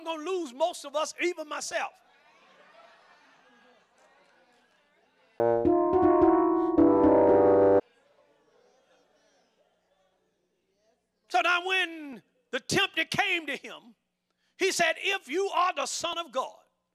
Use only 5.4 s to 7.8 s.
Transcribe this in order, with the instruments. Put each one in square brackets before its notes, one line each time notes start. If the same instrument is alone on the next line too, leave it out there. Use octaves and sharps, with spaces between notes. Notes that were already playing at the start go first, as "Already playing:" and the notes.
Already playing: [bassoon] A#2
[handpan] D#4 F4
F#4
D#4 F4
E4 F#4
[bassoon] G2 [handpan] D4 E4
[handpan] C#4 D#4
F#4 G#4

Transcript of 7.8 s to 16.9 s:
So now, when the tempter came to him, he said, If you are the Son of God,